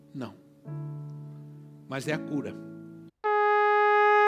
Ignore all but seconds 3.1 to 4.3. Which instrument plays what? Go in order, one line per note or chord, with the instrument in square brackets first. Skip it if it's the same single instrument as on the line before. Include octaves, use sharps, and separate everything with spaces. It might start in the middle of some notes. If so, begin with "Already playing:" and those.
[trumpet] G#4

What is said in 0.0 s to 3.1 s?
Não. Mas é a cura.